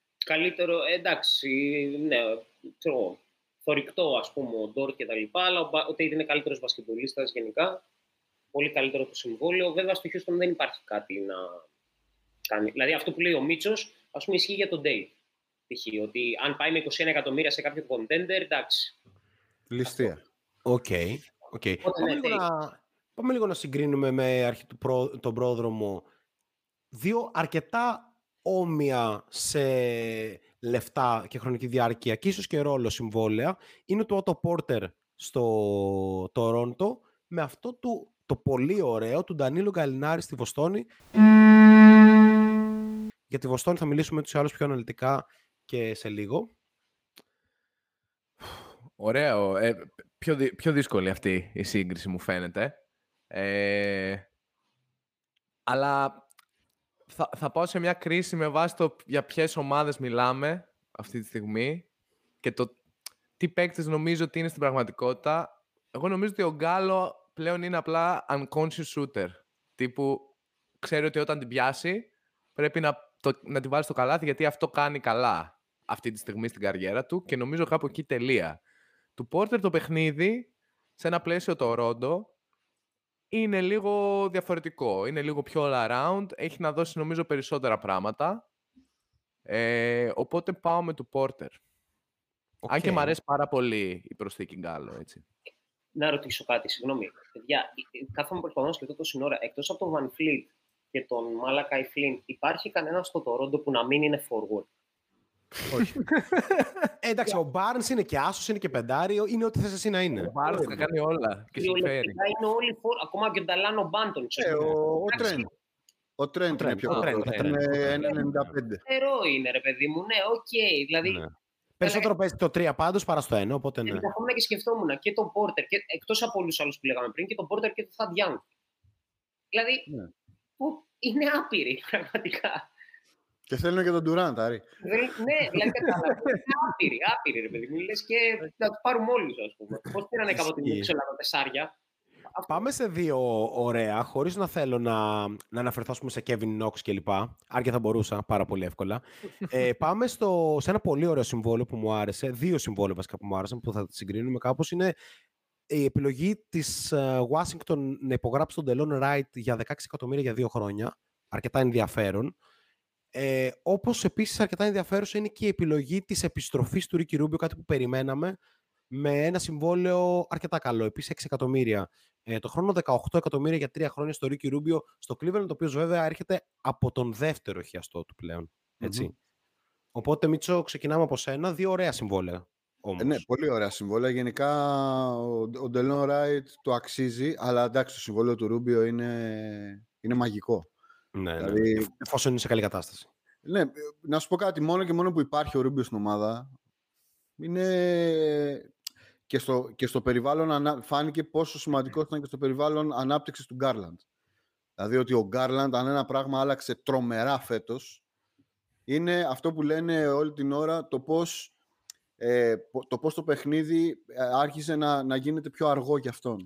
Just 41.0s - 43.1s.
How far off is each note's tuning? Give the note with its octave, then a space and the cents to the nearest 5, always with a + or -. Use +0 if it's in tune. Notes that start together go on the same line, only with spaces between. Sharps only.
A3 -30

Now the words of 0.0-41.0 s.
καλύτερο, ε, εντάξει, ναι, ξέρω, θορυκτό ας πούμε ο Ντόρ και τα λοιπά, αλλά ο, ο είναι καλύτερος βασκετμπολίστας γενικά, πολύ καλύτερο το συμβόλαιο. Βέβαια στο Houston δεν υπάρχει κάτι να κάνει. Δηλαδή αυτό που λέει ο Μίτσος, ας πούμε, ισχύει για τον Dave. Π.χ. ότι αν πάει με 21 εκατομμύρια σε κάποιο contender, εντάξει. Ληστεία. Οκ. Okay. Okay. Πάμε, λίγο να, πάμε λίγο να συγκρίνουμε με αρχή του προ, τον πρόδρομο δύο αρκετά όμοια σε λεφτά και χρονική διάρκεια και ίσως και ρόλο συμβόλαια είναι το Otto Porter στο Toronto με αυτό του, το πολύ ωραίο του Ντανίλο Γκαλινάρη στη Βοστόνη